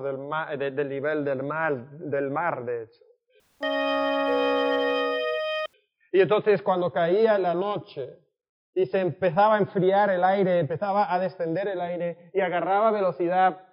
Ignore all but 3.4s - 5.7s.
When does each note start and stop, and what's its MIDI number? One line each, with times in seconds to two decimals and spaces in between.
3.63 5.20 61
3.63 5.65 75
4.27 5.35 71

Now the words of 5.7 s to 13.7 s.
Y entonces cuando caía la noche y se empezaba a enfriar el aire, empezaba a descender el aire y agarraba velocidad